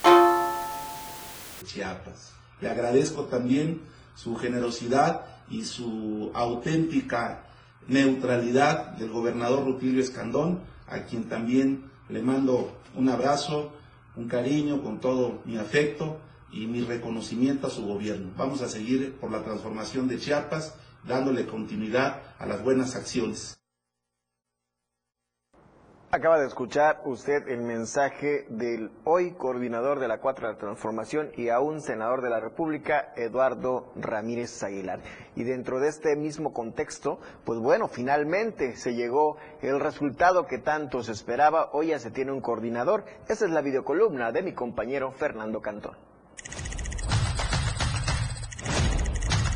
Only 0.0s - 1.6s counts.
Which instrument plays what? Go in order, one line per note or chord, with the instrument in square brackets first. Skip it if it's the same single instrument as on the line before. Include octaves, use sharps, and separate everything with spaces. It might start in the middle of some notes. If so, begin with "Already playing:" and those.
[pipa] C#3 G3 F4 A4